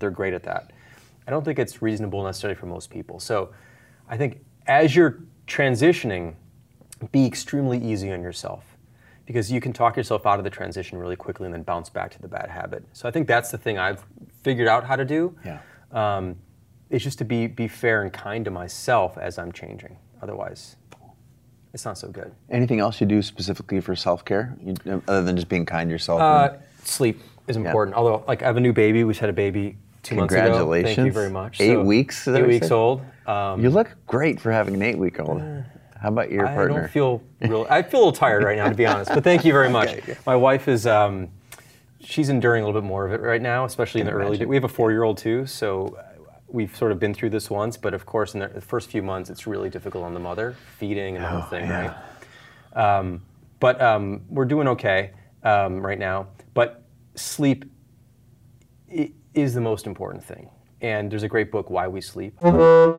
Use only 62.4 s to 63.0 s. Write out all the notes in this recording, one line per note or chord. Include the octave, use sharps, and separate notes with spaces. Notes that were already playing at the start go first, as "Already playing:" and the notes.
F3
E2
E3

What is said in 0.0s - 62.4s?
they're great at that. I don't think it's reasonable necessarily for most people. So I think as you're transitioning, be extremely easy on yourself because you can talk yourself out of the transition really quickly and then bounce back to the bad habit. So I think that's the thing I've figured out how to do. Yeah. Um, it's just to be be fair and kind to myself as I'm changing. Otherwise, it's not so good. Anything else you do specifically for self care, other than just being kind to yourself? Uh, sleep is important. Although, like, I have a new baby. We just had a baby two months ago. Congratulations. Thank you very much. Eight weeks, Eight weeks said? old. Um, you look great for having an eight week old. How about your I partner? I don't feel real. I feel a little tired right now, to be honest. But thank you very much. My wife is. Um, she's enduring a little bit more of it right now, especially in the early. imagine. We have a four-year-old too, so uh, we've sort of been through this once. But of course, in the first few months, it's really difficult on the mother, feeding and the whole thing, Oh, yeah. right? Um, but um, we're doing okay um, right now. But sleep is the most important thing. And there's a great book, Why We Sleep.